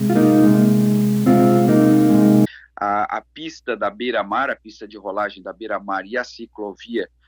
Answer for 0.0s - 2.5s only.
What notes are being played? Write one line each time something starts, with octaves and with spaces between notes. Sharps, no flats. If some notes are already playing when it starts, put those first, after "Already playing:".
Already playing: C3 G#3
F4
A#3 D#4
C3 G#3
C3 G#3 C4 F4
A#3 D#4
C3 G#3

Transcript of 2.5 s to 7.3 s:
A, a, pista da beira-mar, a pista de rolagem da beira-mar e a ciclovia